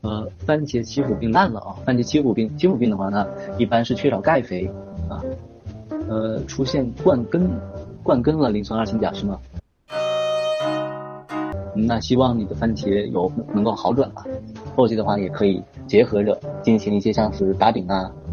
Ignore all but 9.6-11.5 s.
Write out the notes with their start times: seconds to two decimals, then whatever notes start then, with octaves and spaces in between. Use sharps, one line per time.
9.90 C3 F#3 C#4 D#5
10.60 C#3 G#3 D#4 F#4
11.29 C#3 G#3 D#4 F#4